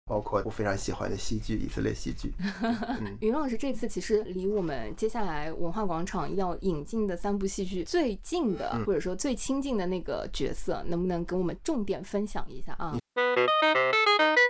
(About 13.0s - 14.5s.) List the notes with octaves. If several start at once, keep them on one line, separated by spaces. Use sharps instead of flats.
B3
B2
D#5
D#4
C3
A4
G#4
D#4
B4